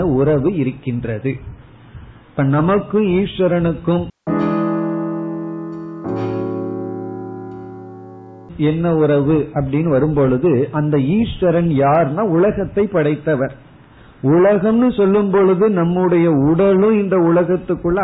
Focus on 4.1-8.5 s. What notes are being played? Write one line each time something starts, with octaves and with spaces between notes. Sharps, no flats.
E3 G#3 D4 G#4
A2 F#3 C#4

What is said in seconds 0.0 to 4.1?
உறவு இருக்கின்றது? இப்ப நமக்கும் ஈஸ்வரனுக்கும்